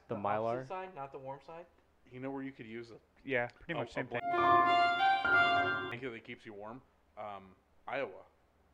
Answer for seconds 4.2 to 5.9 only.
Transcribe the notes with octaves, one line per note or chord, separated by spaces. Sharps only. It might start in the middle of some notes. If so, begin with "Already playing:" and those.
Already playing: F5
F4
D6
C6
F5
G5
F6
F5 D6
G6